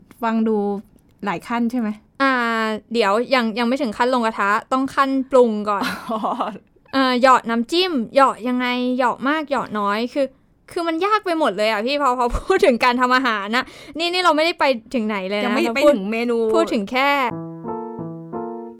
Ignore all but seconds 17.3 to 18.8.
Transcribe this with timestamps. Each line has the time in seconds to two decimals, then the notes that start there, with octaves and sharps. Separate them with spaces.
17.31 E3
17.64 A#3 F4 A4
17.99 E3
18.32 A#3 F4 A4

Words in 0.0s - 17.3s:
ฟังดูหลายขั้นใช่ไหมอ่าเดี๋ยวยังยังไม่ถึงขั้นลงกระทะต้องขั้นปรุงก่อนเอ่อหยอดน้ำจิ้มหยอดยังไงหยอดมากหยอดน้อยคือคือมันยากไปหมดเลยอะพี่พอพอพูดถึงการทำอาหารนะนี่นี่เราไม่ได้ไปถึงไหนเลยนะยังไม่เราไปพูดถึงเมนู พูดถึงแค่